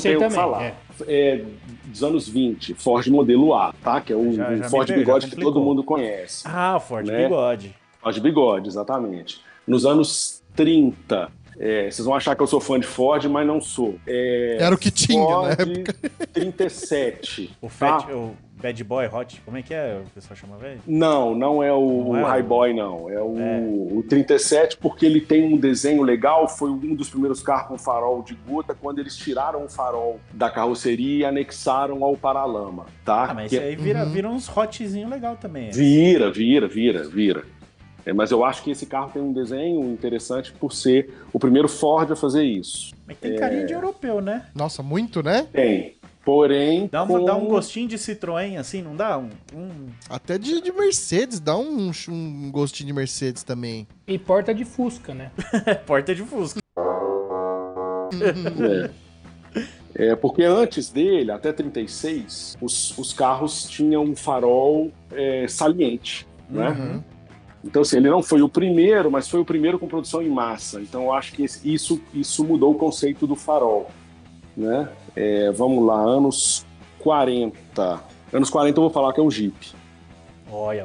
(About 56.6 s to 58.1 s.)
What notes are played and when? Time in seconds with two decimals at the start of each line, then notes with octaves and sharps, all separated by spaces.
56.76 F2
56.84 F#2
56.99 G2
57.29 F#2
57.76 F#2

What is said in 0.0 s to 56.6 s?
sei tem o que também, falar. é. É, dos anos 20, Ford modelo A, tá? Que é o, Já- já Ford pegou, bigode que todo mundo conhece. Ah, o Ford Né? Bigode. Ford bigode, exatamente. Nos anos 30, é, vocês vão achar que eu sou fã de Ford, mas não sou. É, Era o que tinha na Ford época. 37. O, tá? Fat, o Bad Boy Hot, como é que é? O pessoal chama velho? Não, não é o, Não é o- High Boy, não. É o, É. o 37, porque ele tem um desenho legal. Foi um dos primeiros carros com farol de gota, quando eles tiraram o farol da carroceria e anexaram ao paralama, tá? Ah, mas Que- isso aí vira, Uhum. vira uns hotzinho legal também. é. Vira, vira, vira, vira. É, mas eu acho que esse carro tem um desenho interessante por ser o primeiro Ford a fazer isso. Mas tem carinha de europeu, né? Nossa, muito, né? Tem. Porém, Dá, uma- com- dá um gostinho de Citroën, assim, não dá? Um, um- Até de, de Mercedes, dá um, um gostinho de Mercedes também. E porta de Fusca, né? porta de Fusca.